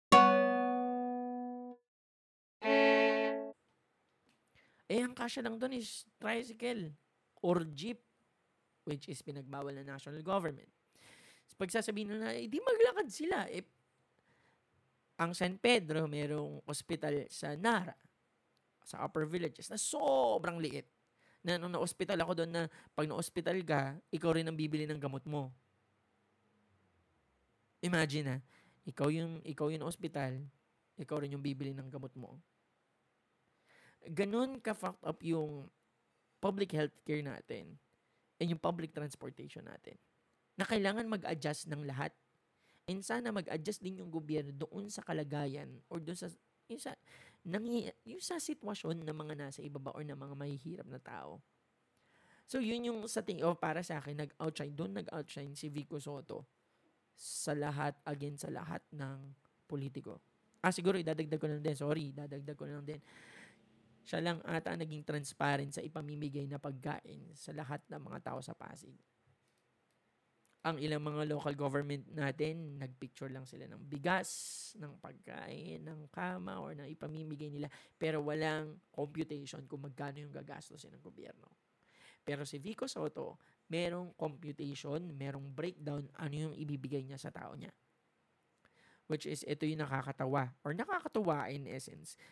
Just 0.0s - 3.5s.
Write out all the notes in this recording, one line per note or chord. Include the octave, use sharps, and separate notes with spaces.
B3 C#5
A3 C#4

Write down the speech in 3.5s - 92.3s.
Eh, ang kasya lang doon is tricycle or jeep, which is pinagbawal ng national government. Pagsasabihin na, eh, di maglakad sila. Eh, ang San Pedro, merong ospital sa Nara, sa Upper Villages, na sobrang liit. Na nung na-hospital ako doon na pag na-hospital ka, ikaw rin ang bibili ng gamot mo. Imagine na, ikaw yung, ikaw yung hospital, ikaw rin yung bibili ng gamot mo. Ganun ka-fucked up yung public health care natin and yung public transportation natin na kailangan mag-adjust ng lahat. And sana mag-adjust din yung gobyerno doon sa kalagayan or doon sa yung sa, nang, yung sa sitwasyon ng mga nasa ibaba or ng mga mahihirap na tao. So, yun yung sa tingin, oh, para sa akin, nag-outshine, doon nag-outshine si Vico Soto sa lahat, again, sa lahat ng politiko. Ah, siguro, idadagdag ko lang din. Sorry, idadagdag ko lang din. Siya lang ata naging transparent sa ipamimigay na pagkain sa lahat ng mga tao sa Pasig ang ilang mga local government natin, nagpicture lang sila ng bigas, ng pagkain, ng kama, or ng ipamimigay nila, pero walang computation kung magkano yung gagastosin ng gobyerno. Pero si Vico Soto, merong computation, merong breakdown, ano yung ibibigay niya sa tao niya. Which is, ito yung nakakatawa, or nakakatuwa in essence.